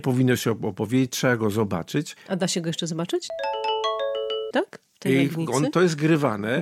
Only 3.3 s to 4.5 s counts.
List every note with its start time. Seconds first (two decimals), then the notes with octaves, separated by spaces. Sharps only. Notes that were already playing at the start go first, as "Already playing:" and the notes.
Already playing: E5
3.39 C#5 A5
3.53 A4
3.64 A4 A5
3.84 E5 C#6
4.00 C#5
4.15 A4
4.30 A4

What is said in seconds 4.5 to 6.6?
tak? tej on, To jest grywane,